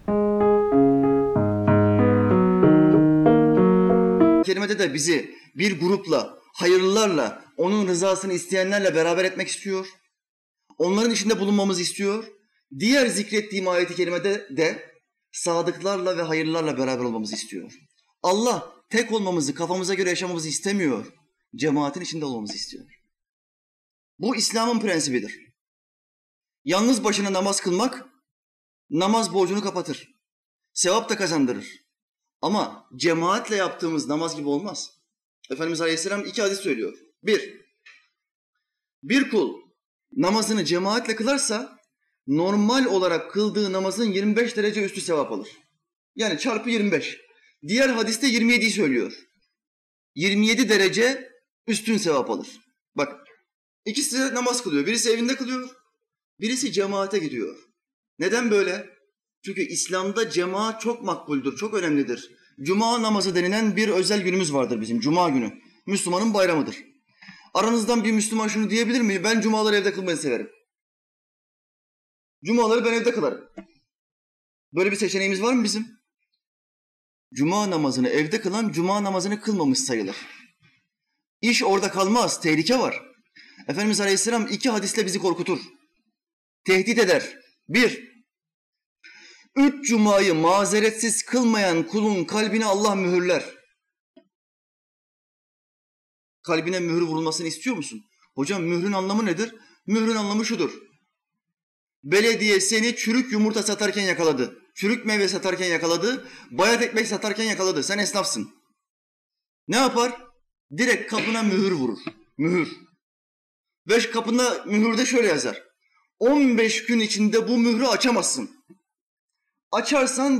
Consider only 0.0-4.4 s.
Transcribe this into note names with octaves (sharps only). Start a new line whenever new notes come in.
G#3
G#4
C#3
G#4
G#2
G#2
B3
F#3
D#3
D#3
A#3
F#3
A#3
E4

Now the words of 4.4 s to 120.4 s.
kerimede de bizi bir grupla, hayırlılarla, onun rızasını isteyenlerle beraber etmek istiyor. Onların içinde bulunmamızı istiyor. Diğer zikrettiğim ayeti kerimede de sadıklarla ve hayırlılarla beraber olmamızı istiyor. Allah tek olmamızı, kafamıza göre yaşamamızı istemiyor. Cemaatin içinde olmamızı istiyor. Bu İslam'ın prensibidir. Yalnız başına namaz kılmak namaz borcunu kapatır. Sevap da kazandırır. Ama cemaatle yaptığımız namaz gibi olmaz. Efendimiz Aleyhisselam iki hadis söylüyor. Bir, bir kul namazını cemaatle kılarsa normal olarak kıldığı namazın 25 derece üstü sevap alır. Yani çarpı 25. Diğer hadiste 27'yi söylüyor. 27 derece üstün sevap alır. Bak ikisi de namaz kılıyor. Birisi evinde kılıyor, birisi cemaate gidiyor. Neden böyle? Çünkü İslam'da cemaat çok makbuldür, çok önemlidir. Cuma namazı denilen bir özel günümüz vardır bizim, Cuma günü. Müslümanın bayramıdır. Aranızdan bir Müslüman şunu diyebilir mi? Ben cumaları evde kılmayı severim. Cumaları ben evde kılarım. Böyle bir seçeneğimiz var mı bizim? Cuma namazını evde kılan cuma namazını kılmamış sayılır. İş orada kalmaz, tehlike var. Efendimiz Aleyhisselam iki hadisle bizi korkutur. Tehdit eder. Bir, üç cumayı mazeretsiz kılmayan kulun kalbini Allah mühürler. Kalbine mühür vurulmasını istiyor musun? Hocam mührün anlamı nedir? Mührün anlamı şudur. Belediye seni çürük yumurta satarken yakaladı. Çürük meyve satarken yakaladı. Bayat ekmek satarken yakaladı. Sen esnafsın. Ne yapar? Direkt kapına mühür vurur. Mühür. Ve kapında mühürde şöyle yazar. 15 gün içinde bu mührü açamazsın. Açarsan